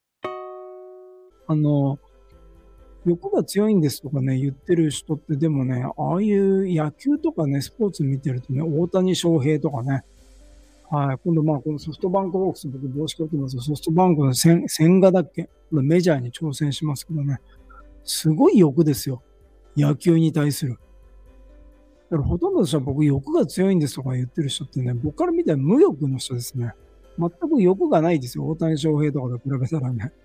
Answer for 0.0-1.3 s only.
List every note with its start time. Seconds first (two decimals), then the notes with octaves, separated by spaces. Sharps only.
0.24 F#4 D#5